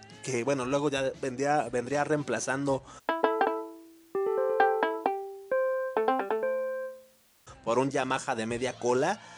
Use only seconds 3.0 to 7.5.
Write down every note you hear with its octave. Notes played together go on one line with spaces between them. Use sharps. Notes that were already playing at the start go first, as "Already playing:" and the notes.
E4
E4 A4
G4
E4
G4
A4
C5
A4
G4 A4
E4
G4
C5
A3
C4
G3
A3
C5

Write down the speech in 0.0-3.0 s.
que bueno, luego ya vendría, vendría reemplazando